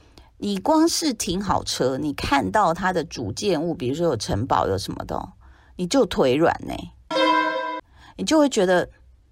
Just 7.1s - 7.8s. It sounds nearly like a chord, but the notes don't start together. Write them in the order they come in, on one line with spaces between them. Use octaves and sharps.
D#4 C5 B4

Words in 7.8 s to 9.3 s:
你就会觉得